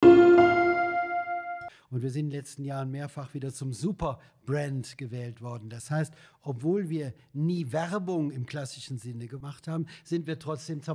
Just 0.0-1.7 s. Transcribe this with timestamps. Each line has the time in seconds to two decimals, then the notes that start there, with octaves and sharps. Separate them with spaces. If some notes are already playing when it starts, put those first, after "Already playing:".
0.03 F4
0.38 F5